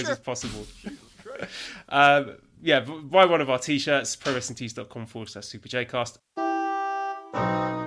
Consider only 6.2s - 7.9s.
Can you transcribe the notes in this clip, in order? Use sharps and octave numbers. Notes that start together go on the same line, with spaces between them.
E4 G4
B1 C4 D#4 B4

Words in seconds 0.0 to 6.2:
noise as possible. um, yeah, buy one of our t-shirts, prowrestlingtees.com forward slash superjcast.